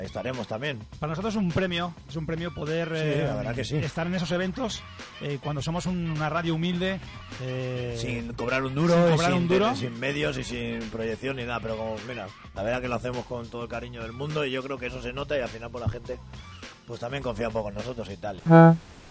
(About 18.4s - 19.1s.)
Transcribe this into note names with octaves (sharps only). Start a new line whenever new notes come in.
E3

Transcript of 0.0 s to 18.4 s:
estaremos también. Para nosotros es un premio, es un premio poder Sí, eh, la verdad que sí. estar en esos eventos eh, cuando somos un- una radio humilde. eh, sin cobrar un duro, sin y cobrar sin, un duro. sin medios y sin proyección ni nada, pero como, mira, la verdad que lo hacemos con todo el cariño del mundo y yo creo que eso se nota y al final por la gente pues también confía un poco en nosotros y tal.